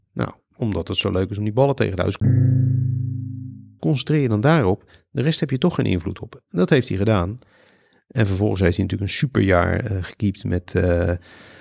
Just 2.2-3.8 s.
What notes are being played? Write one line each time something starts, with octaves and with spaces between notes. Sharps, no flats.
G#2 C3